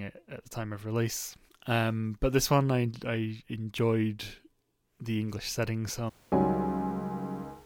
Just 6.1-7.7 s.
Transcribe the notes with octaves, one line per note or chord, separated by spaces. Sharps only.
C#2 D#3 F#3 G3 G#5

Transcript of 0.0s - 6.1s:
it at the time of release. Um, but this one, I I enjoyed the English setting so